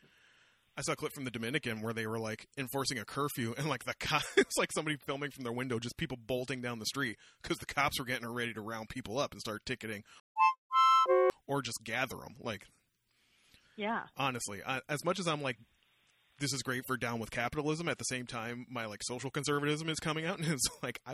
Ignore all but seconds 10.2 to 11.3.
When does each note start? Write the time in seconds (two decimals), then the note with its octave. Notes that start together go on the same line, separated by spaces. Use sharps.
10.37 A5 C6
10.72 C6 E6
11.07 F#4 C5